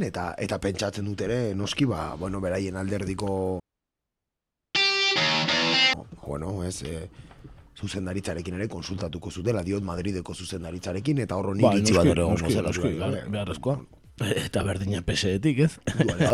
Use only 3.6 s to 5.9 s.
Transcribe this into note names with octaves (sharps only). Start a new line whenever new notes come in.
G4
D#2
E2
C4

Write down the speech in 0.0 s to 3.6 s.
eta eta pentsatzen dut ere, noski, ba, bueno, beraien alderdiko,